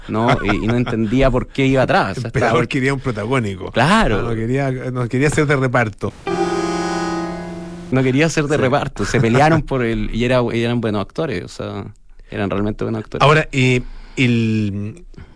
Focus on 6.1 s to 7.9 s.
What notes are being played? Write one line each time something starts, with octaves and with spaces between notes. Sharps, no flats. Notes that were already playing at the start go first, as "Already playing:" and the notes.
F3 F#3 G#3 E4 F4 G4